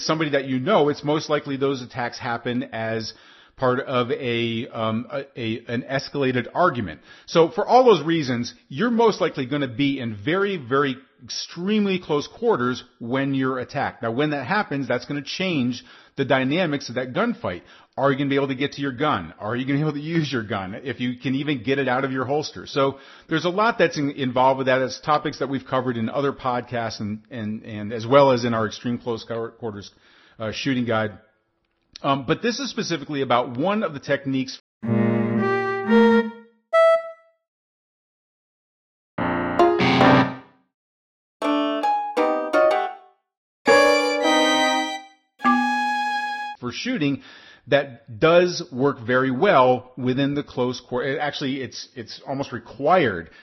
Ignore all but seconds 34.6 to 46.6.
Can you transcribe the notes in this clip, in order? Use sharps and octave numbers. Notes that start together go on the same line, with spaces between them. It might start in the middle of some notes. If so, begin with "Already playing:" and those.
A#2 G#3
G4
A3 A#4
E5
A#1 F2
F4 G#4 A#5
F#2 C3
C#2 A2 D3 C4 A5 A#5
A3 D4
G#5
B3 C4 D#4 G4
F4 F#4 C#5 D#5
A3 G4 F#5
D4 A#4 B4 C#5 D5 G#5 D7
C4 D#4 G5 B6
B3 G#5 D6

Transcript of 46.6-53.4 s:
for shooting that does work very well within the close quarter. Actually, it's it's almost required